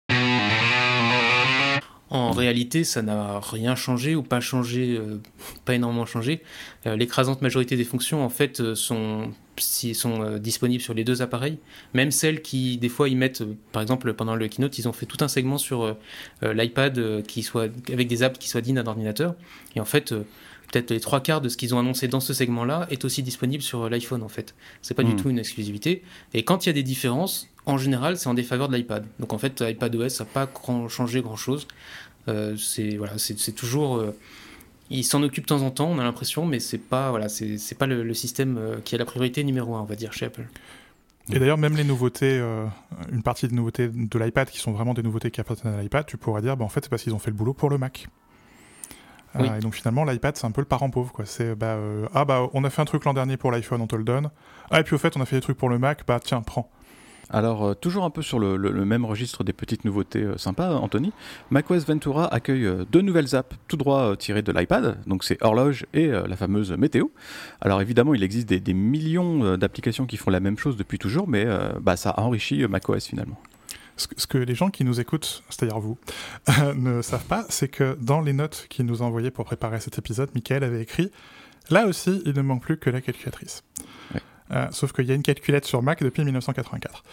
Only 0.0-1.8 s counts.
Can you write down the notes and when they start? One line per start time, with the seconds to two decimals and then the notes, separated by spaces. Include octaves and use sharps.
0.11 B2
0.39 G#2
0.50 A2
0.60 A#2
0.70 B2
1.00 A#2
1.10 B2
1.20 A#2
1.29 B2
1.44 C3
1.59 C#3